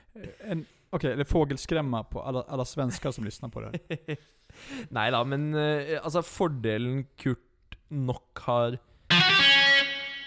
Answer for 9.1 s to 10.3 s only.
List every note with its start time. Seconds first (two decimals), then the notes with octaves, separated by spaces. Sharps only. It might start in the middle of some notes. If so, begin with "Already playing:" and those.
9.12 F3
9.21 F#4
9.30 G4
9.39 C#4